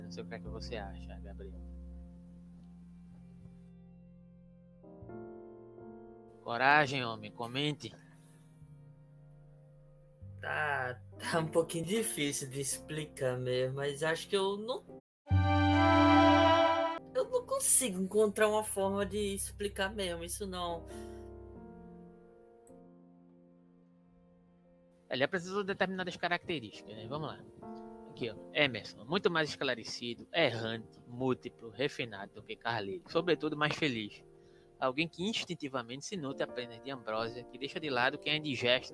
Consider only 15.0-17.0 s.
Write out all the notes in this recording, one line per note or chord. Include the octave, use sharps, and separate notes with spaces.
F#2 D4 G5
E4